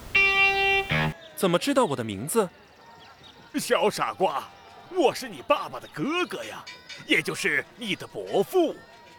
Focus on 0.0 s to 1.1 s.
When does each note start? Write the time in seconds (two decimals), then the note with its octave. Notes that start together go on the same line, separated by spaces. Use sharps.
0.16 G4
0.91 D#2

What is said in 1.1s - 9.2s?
怎么知道我的名字？小傻瓜，我是你爸爸的哥哥呀，也就是你的伯父。